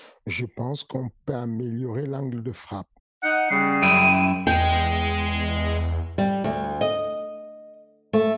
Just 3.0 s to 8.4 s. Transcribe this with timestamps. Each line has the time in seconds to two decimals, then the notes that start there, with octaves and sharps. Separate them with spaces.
3.23 D#4 F#5
3.50 C#3 G3 C7
3.82 F#2 E4 G5 D#7
4.47 E2 G#3 G5
6.18 G3
6.44 D2
6.81 D#5
8.13 A3